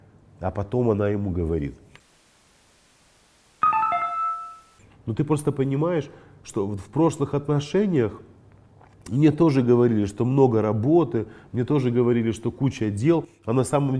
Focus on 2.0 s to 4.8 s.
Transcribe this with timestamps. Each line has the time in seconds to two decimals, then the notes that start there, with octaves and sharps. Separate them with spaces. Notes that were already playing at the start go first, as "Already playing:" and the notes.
3.63 D#6
3.73 A5
3.82 E6
3.92 F5
4.02 E6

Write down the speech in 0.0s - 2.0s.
а потом она ему говорит.